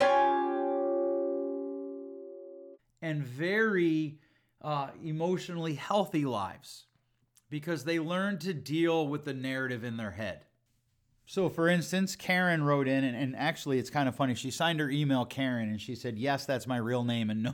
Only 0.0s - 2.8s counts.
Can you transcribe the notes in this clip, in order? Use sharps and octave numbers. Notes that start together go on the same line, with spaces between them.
C#4 F4 G4 G#5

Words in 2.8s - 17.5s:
and very uh, emotionally healthy lives because they learned to deal with the narrative in their head. So, for instance, Karen wrote in, and, and, actually, it's kind of funny. She signed her email Karen, and she said, Yes, that's my real name, and no,